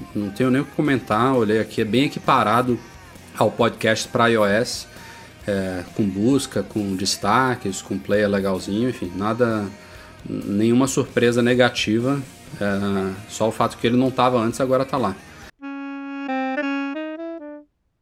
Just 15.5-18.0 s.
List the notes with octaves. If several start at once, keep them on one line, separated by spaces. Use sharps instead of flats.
C#4
C4
D4
C#4
D#4
E4
D4